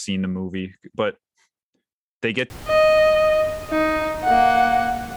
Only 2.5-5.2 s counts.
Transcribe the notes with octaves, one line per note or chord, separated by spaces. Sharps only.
D#5
D#4
A#3 F#5